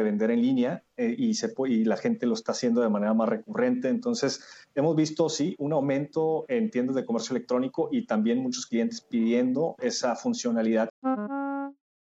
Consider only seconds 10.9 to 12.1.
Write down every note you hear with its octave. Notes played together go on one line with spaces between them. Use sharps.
C4
G#3
C#4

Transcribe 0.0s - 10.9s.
vender en línea eh, y, se puede, y la gente lo está haciendo de manera más recurrente. Entonces, hemos visto, sí, un aumento en tiendas de comercio electrónico y también muchos clientes pidiendo esa funcionalidad